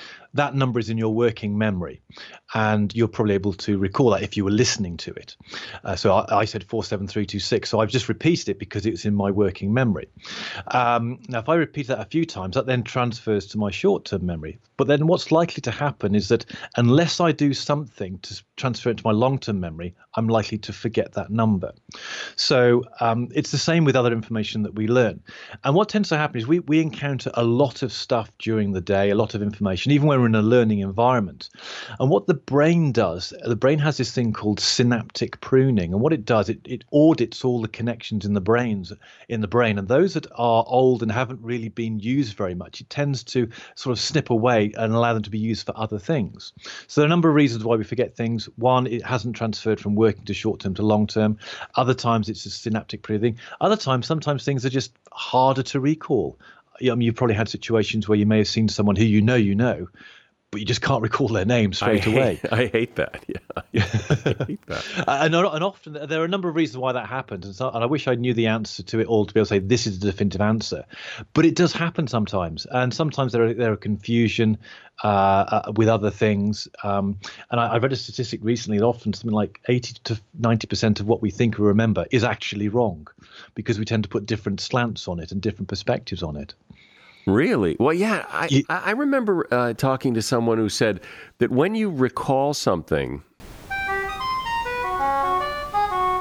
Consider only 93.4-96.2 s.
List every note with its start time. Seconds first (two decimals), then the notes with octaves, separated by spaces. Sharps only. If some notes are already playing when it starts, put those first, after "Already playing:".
93.70 G5
93.88 G4
94.09 D#6
94.20 C6
94.45 A#5
94.65 B4
94.83 F#4
94.99 C#4
95.23 F#4
95.40 D5
95.73 G#4
95.91 F#4